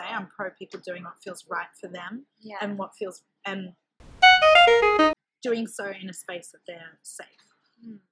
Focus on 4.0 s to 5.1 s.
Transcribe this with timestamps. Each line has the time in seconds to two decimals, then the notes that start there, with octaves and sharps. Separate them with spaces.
4.23 F#5
4.42 D#5
4.55 F5
4.67 A#4
4.82 G#4
4.99 D#4